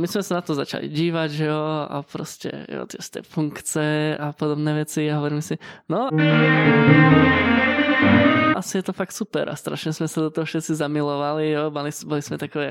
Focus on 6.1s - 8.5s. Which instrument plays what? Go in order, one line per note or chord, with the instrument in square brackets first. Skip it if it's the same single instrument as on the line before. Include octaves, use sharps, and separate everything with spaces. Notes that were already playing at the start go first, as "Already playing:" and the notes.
Already playing: [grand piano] D#3
[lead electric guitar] D4
A#3
C4
G#3
[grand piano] D3 [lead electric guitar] A#3
[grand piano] D#3 [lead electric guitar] C4
[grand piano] F2 [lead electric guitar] D#4
[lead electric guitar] C4
G#3
A#3
C4
D4
D4
C4
[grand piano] G2 [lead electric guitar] A#3
[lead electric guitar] C4
[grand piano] A#2 [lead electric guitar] D4
[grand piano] C3 [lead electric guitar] D#4
[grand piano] C3 [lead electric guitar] D#4